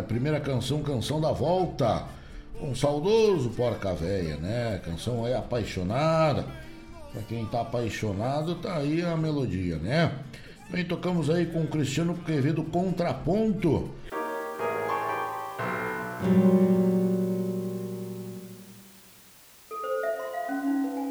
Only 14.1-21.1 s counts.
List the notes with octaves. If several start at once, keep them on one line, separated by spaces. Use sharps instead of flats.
A#3 D#4 G4 C#5
A1 G#4 A#4 G#5
C#5 G5 A5 C6 C#6
G4 G5 B5
B1 A4 C6
A#2 F#3 G3
A4
C5
E5
C6
F5
C#4
D#4
B4
G#5